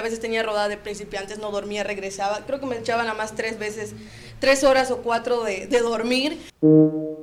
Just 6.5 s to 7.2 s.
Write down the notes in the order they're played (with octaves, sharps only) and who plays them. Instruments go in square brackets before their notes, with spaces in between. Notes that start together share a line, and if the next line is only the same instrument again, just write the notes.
[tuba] D#3